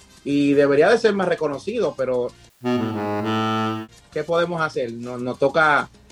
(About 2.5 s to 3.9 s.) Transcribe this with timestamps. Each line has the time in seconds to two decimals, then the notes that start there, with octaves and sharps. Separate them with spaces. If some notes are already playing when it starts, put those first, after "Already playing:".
2.64 B2
2.78 A2
2.93 G#2
3.22 A2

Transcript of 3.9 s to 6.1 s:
¿qué podemos hacer? Nos, nos toca